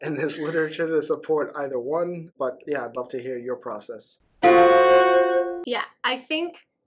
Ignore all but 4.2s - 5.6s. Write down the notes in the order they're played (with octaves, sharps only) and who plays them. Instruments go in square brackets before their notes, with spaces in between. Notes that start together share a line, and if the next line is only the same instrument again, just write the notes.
[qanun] F4 [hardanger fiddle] F#4 [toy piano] A4 F5 [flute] C5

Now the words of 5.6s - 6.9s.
Yeah, I think